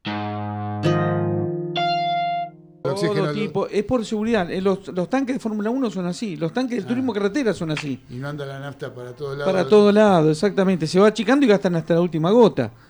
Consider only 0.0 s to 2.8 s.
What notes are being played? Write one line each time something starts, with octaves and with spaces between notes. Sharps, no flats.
G#2
D#3 F3 D#5
F5